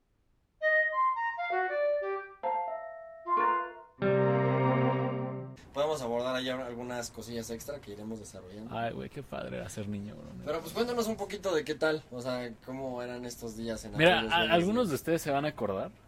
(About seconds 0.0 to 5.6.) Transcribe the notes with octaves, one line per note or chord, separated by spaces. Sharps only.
D#5
C6
A#5
F5
F#4
D5
G4
C5 F5 A5 A#5
E5
F4
A#4 B4 A#5 C#6 A6
C3 G3 A#3 A#5